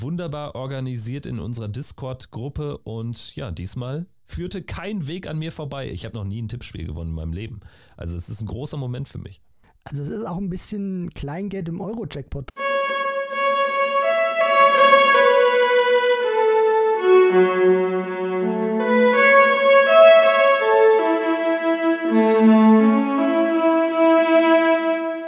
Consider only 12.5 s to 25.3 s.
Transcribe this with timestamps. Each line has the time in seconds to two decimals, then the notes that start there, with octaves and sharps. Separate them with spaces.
12.59 C#5
13.32 C#5
13.68 C#5
14.05 E5
14.40 C#5
14.78 C#5
15.14 B4
16.24 A4
16.97 F#4
17.33 F#3
17.71 F#3
18.06 F#3
18.44 A3
18.80 B4
19.16 C#5
19.52 C#5
19.89 E5
20.26 C#5
20.63 A4
20.99 E4
22.08 A3
22.46 A3
22.82 C#4
23.18 E4
23.55 E4
23.91 E4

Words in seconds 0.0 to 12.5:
wunderbar organisiert in unserer Discord-Gruppe und ja, diesmal führte kein Weg an mir vorbei. Ich habe noch nie ein Tippspiel gewonnen in meinem Leben. Also es ist ein großer Moment für mich. Also es ist auch ein bisschen Kleingeld im Euro-Jackpot